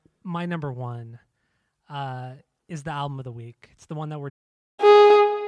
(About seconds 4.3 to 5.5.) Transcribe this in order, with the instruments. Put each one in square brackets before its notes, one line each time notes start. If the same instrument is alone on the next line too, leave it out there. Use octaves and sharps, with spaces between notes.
[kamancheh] G#4